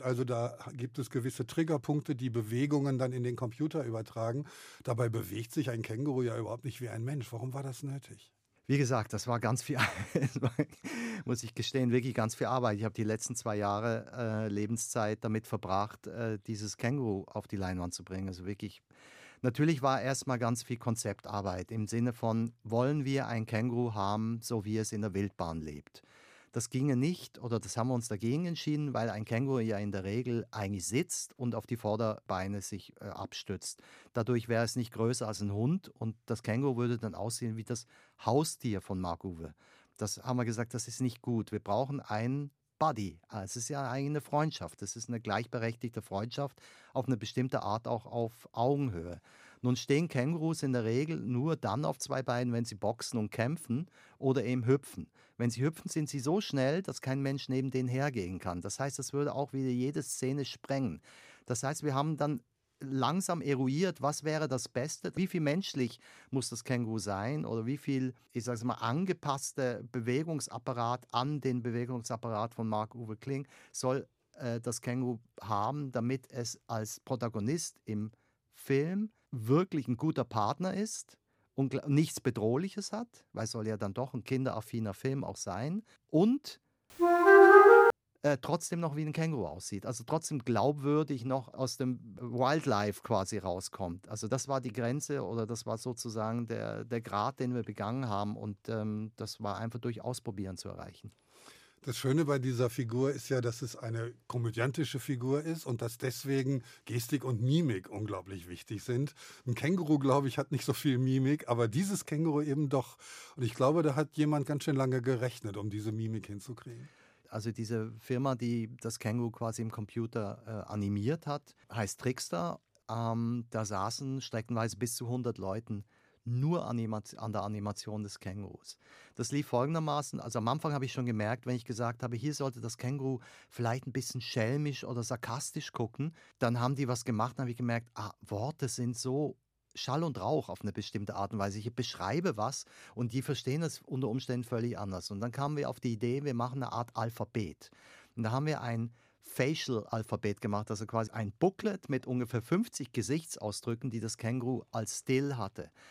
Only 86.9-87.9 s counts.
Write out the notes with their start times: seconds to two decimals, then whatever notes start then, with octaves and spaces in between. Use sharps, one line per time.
87.00 F4
87.25 G4
87.41 G4
87.49 G#4
87.67 A#4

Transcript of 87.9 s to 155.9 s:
äh, trotzdem noch wie ein Känguru aussieht. Also trotzdem glaubwürdig noch aus dem Wildlife quasi rauskommt. Also das war die Grenze oder das war sozusagen der, der Grad, den wir begangen haben und ähm, das war einfach durch Ausprobieren zu erreichen. Das Schöne bei dieser Figur ist ja, dass es eine komödiantische Figur ist und dass deswegen Gestik und Mimik unglaublich wichtig sind. Ein Känguru, glaube ich, hat nicht so viel Mimik, aber dieses Känguru eben doch. Und ich glaube, da hat jemand ganz schön lange gerechnet, um diese Mimik hinzukriegen. Also diese Firma, die das Känguru quasi im Computer äh, animiert hat, heißt Trickster. Ähm, da saßen streckenweise bis zu 100 Leuten nur an der Animation des Kängurus. Das lief folgendermaßen, also am Anfang habe ich schon gemerkt, wenn ich gesagt habe, hier sollte das Känguru vielleicht ein bisschen schelmisch oder sarkastisch gucken, dann haben die was gemacht, dann habe ich gemerkt, ah, Worte sind so Schall und Rauch auf eine bestimmte Art und Weise. Ich beschreibe was und die verstehen es unter Umständen völlig anders. Und dann kamen wir auf die Idee, wir machen eine Art Alphabet. Und da haben wir ein Facial-Alphabet gemacht, also quasi ein Booklet mit ungefähr 50 Gesichtsausdrücken, die das Känguru als Still hatte.